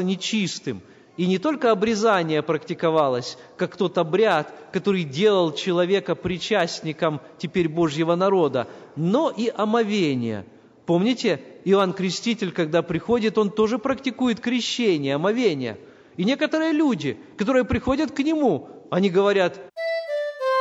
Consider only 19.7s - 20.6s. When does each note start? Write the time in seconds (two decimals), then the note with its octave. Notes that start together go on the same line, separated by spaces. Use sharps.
19.77 E5
20.07 D5
20.39 C5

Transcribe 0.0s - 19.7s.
нечистым. И не только обрезание практиковалось, как тот обряд, который делал человека причастником теперь Божьего народа, но и омовение– Помните, Иоанн Креститель, когда приходит, он тоже практикует крещение, омовение. И некоторые люди, которые приходят к нему, они говорят,